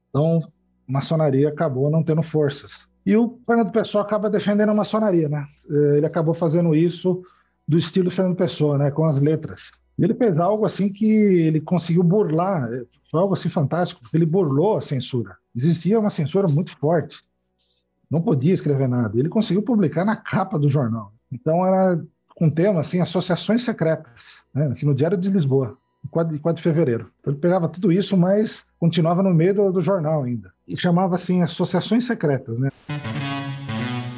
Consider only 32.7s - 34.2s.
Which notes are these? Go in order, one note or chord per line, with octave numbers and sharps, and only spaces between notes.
D3
A2
D3
C#3
A2
B2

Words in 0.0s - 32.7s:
Então, maçonaria acabou não tendo forças. E o Fernando Pessoa acaba defendendo a maçonaria, né? Eh, ele acabou fazendo isso do estilo Fernando Pessoa, né? Com as letras. Ele fez algo assim que ele conseguiu burlar, eh, foi algo assim fantástico, ele burlou a censura. Existia uma censura muito forte. Não podia escrever nada. Ele conseguiu publicar na capa do jornal. Então era com tema assim, associações secretas, né? aqui no Diário de Lisboa. 4, 4 de fevereiro. Então ele pegava tudo isso, mas continuava no meio do, do jornal ainda. E chamava assim associações secretas, né?